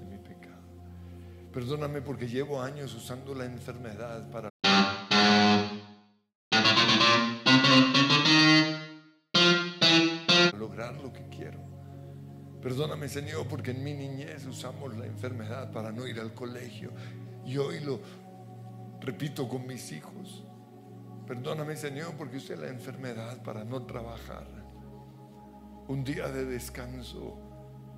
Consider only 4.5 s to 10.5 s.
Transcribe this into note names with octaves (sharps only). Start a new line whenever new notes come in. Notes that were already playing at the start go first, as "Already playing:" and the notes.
G2
G#2
A2
A2
A#2
A2
A#2
C3
C#3
C3
C#3
D3
D#3
F3
E3
F3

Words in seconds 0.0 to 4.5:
mi pecado. Perdóname porque llevo años usando la enfermedad para